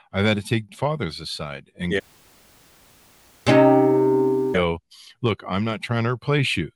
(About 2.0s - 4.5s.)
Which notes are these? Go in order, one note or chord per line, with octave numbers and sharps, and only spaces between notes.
C3 C#4 D#4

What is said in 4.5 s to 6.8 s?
go, look, I'm not trying to replace you.